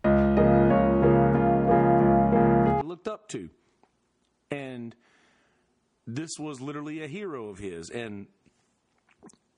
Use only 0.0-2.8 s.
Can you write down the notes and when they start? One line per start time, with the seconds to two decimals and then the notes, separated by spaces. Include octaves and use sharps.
0.04 C#2 D#5
0.37 C#3 F3 A#3 D#5
0.70 C#2 C#5
1.02 C#3 F3 A#3
1.34 C#2 F4
1.68 C#3 F3 A#3
2.00 C#2
2.32 C#3 F3 A#3
2.66 G#4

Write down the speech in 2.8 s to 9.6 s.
looked up to. And this was literally a hero of his. And,